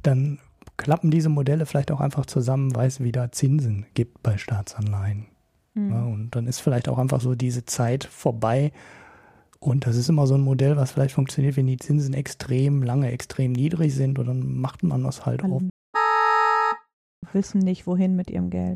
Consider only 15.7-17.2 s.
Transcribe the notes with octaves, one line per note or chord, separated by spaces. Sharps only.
A4 G#5 A#5 D#6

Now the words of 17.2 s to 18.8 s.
wissen nicht, wohin mit ihrem Geld.